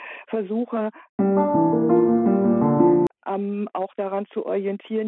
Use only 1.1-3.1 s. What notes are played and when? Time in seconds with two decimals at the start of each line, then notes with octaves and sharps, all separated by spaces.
1.19 G3
1.37 D4
1.54 E3
1.72 A#3
1.89 F4
2.07 A#2
2.26 G3
2.44 A#2
2.61 D3
2.79 F3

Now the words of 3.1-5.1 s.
ähm, auch daran zu orientieren.